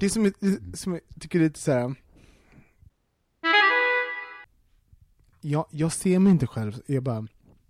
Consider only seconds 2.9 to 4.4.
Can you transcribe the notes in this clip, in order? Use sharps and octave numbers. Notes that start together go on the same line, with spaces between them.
E4
G#4
G4
B4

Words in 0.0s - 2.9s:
Det som, är, som jag tycker är lite såhär,